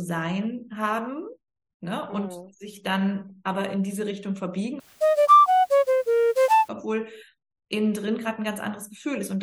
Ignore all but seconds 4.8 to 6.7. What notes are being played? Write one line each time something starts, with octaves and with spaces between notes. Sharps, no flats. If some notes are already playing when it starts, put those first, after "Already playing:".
D#5
D5
D6
F#5
C#5
C5
A#4
C5
A5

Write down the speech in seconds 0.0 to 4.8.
sein haben, ne? Und mhm. sich dann aber in diese Richtung verbiegen,